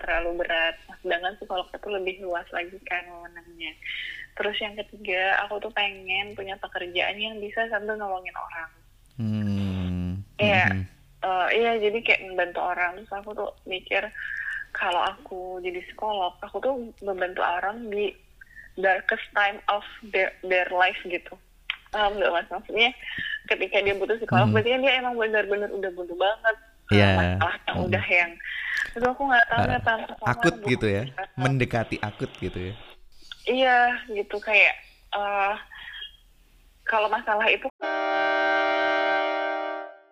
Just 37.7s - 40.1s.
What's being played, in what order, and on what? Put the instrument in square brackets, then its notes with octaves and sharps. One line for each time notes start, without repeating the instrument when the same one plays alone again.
[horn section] D#4 G4 D5 E5 F5 G5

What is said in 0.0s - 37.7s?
terlalu berat. Sedangkan psikolog itu lebih luas lagi kan wewenangnya. Terus yang ketiga, aku tuh pengen punya pekerjaan yang bisa sambil nolongin orang. Hmm. Iya, Mhm. eh, iya jadi kayak membantu orang. Terus aku tuh mikir kalau aku jadi psikolog, aku tuh membantu orang di darkest time of their, their life gitu. Paham nggak mas? Maksudnya ketika dia butuh psikolog, Mhm. berarti kan dia emang benar-benar udah butuh banget. Eh, Iya. Masalah yang Mhm. udah yang itu aku nggak tahu Ah, kenapa sama akut gitu ya mendekati akut gitu ya Iya, gitu kayak eh kalau masalah itu